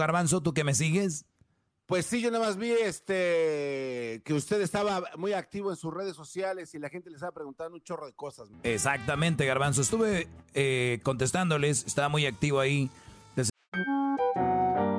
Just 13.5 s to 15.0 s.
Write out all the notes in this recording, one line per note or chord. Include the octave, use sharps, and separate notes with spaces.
F#3 G6 C#7
C#4
B4 G5
E2 C3 F#3 F#5
G2 G3 A#3